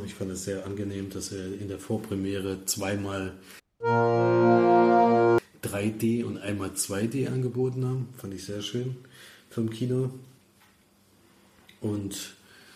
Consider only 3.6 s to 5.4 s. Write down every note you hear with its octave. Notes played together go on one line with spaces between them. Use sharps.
A#2 A#4
F3
A#3
A#2
A#2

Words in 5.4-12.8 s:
3D und einmal 2D angeboten haben. Fand ich sehr schön vom Kino. Und